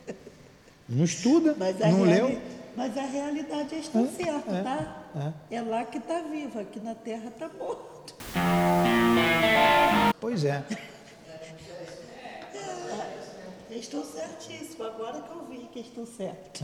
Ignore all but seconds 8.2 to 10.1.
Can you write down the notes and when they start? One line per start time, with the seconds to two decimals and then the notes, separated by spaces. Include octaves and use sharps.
8.36 F2
8.85 A#2
9.17 E3
9.43 A3
9.55 D4 F4
9.91 G#2 A#4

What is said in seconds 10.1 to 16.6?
Pois é. É. Estou certíssimo, agora que eu vi que estou certo.